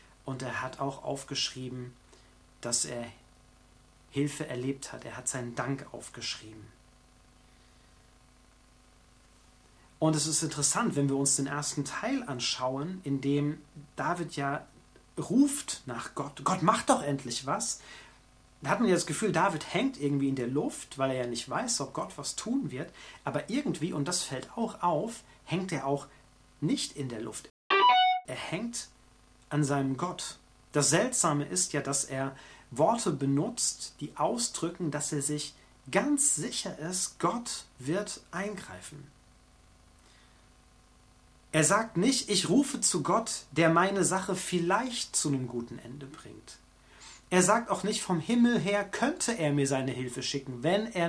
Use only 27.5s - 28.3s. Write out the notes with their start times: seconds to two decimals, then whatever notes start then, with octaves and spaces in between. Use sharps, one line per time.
27.71 G4
27.80 B5
27.89 F#5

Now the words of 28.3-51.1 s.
Er hängt an seinem Gott. Das Seltsame ist ja, dass er Worte benutzt, die ausdrücken, dass er sich ganz sicher ist, Gott wird eingreifen. Er sagt nicht, ich rufe zu Gott, der meine Sache vielleicht zu einem guten Ende bringt. Er sagt auch nicht, vom Himmel her könnte er mir seine Hilfe schicken, wenn er